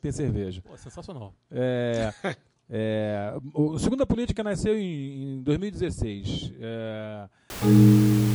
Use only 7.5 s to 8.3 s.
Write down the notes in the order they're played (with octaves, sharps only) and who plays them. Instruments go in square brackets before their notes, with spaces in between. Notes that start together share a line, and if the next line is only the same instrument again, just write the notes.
[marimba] A#2 G#3 D#4 G#4